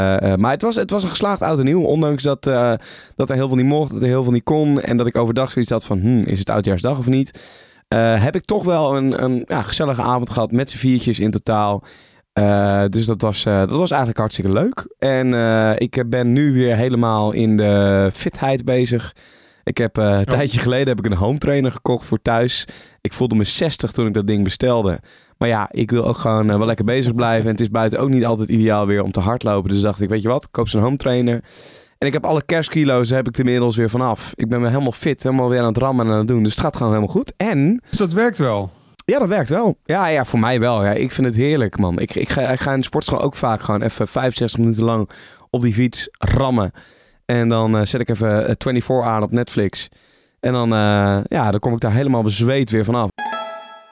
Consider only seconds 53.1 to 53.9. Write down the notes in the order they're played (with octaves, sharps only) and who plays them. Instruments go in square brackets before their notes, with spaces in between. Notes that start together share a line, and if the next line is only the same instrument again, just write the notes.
[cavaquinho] G#5
A5
E5